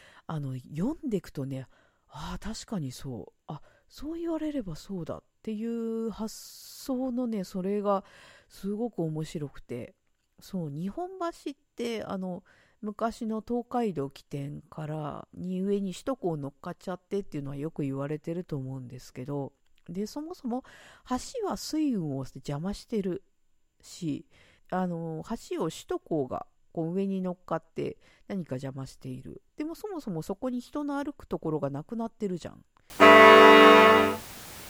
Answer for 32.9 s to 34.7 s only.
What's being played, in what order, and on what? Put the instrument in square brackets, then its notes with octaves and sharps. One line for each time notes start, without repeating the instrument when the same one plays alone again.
[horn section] G2 A3